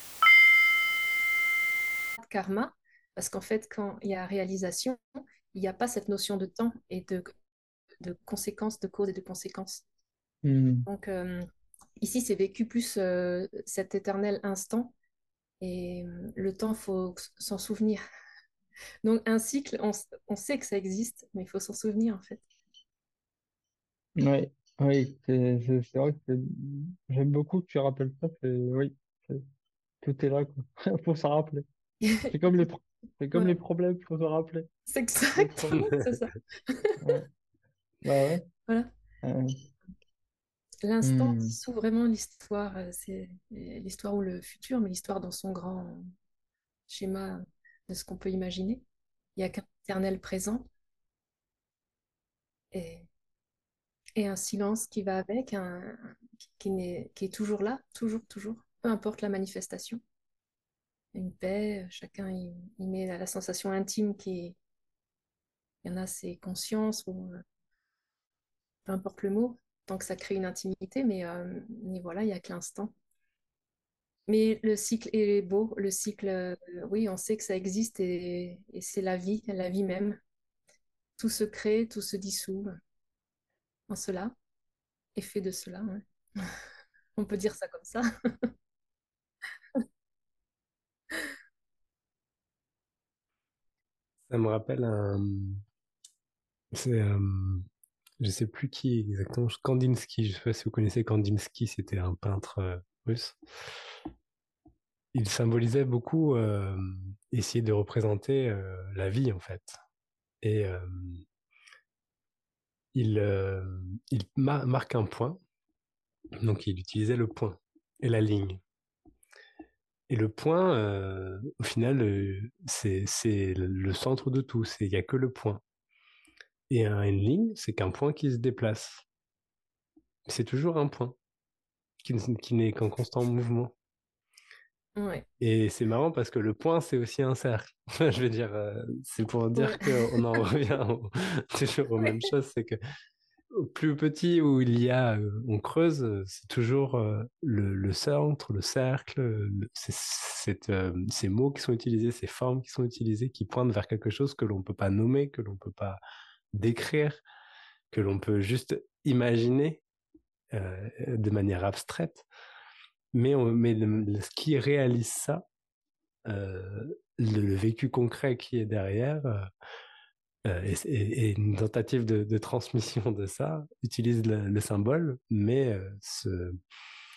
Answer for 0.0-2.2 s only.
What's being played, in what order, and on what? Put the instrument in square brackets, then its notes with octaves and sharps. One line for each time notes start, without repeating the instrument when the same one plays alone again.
[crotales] E6 C7